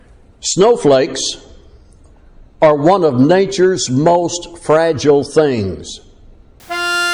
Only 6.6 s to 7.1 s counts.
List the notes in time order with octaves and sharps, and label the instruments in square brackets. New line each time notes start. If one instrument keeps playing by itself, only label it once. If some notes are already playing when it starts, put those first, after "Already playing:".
[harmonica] F4 F5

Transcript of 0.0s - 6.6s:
Snowflakes are one of nature's most fragile things